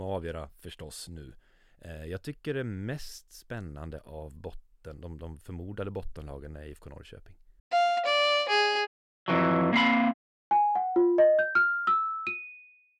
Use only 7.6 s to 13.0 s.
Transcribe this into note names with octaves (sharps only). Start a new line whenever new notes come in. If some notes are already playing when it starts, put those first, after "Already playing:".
F5
D5
G#4
F2 E3 F#3
A#3 C4 F5 B5
G#5
F#5
F4
D#5
G6
F6
E6
D#7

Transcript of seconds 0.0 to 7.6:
att avgöra förstås nu. Eh, jag tycker det mest spännande av botten, de, de förmodade bottenlagen är IFK Norrköping.